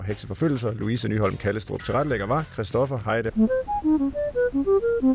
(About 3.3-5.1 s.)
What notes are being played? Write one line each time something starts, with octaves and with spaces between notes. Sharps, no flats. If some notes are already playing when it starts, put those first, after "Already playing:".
A3
C5
G#5
D#4
C#4
D5
B4
C#4
G4
A#4
C4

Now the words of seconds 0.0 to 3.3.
hekseforfølgelser. Louise Nyholm Kallestrup retlægger var Christoffer Heide